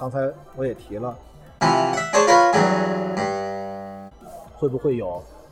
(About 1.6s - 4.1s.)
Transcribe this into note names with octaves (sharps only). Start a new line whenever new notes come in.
C3 E3 F3
E5 F#5
D4 G#4 C5 C#5 A5
F4 A#4 B4 C#5
E2 G2 F#3 G#4
G2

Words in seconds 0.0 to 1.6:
刚才我也提了，